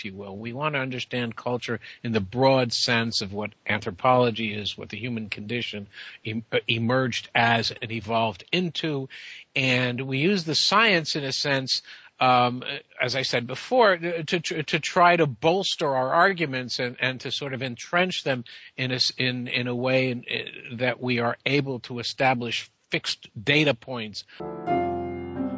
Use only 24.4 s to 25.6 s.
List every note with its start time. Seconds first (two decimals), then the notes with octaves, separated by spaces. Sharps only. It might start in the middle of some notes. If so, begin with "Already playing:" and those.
Already playing: D2 D3 F3 A3 D4 E4 E5
24.67 F2 C3 G3 F4 F5
25.34 B2 G3 C4